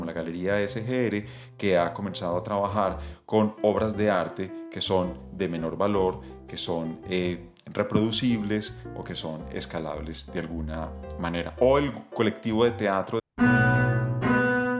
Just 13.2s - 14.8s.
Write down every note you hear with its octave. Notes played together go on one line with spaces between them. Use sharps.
B1 A2 B3
B3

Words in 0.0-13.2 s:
la Galería SGR, que ha comenzado a trabajar con obras de arte que son de menor valor, que son eh, reproducibles o que son escalables de alguna manera. O el colectivo de teatro